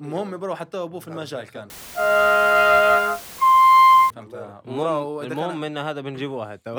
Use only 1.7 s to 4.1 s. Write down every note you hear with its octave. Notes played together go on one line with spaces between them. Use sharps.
G#3 D#5 F5
C6